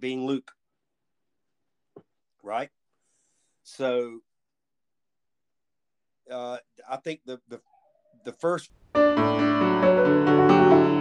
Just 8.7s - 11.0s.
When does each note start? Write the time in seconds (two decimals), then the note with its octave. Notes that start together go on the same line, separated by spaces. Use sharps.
8.95 D4 D5
9.17 A2
9.39 D4
9.61 F#3
9.82 F#3 C#5
9.97 B4
10.05 D3
10.27 D3 F#4
10.38 F#4
10.49 F#3 G4
10.60 F#4
10.70 D3 E4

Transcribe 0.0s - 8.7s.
being Luke. Right? So uh, I think the, the the first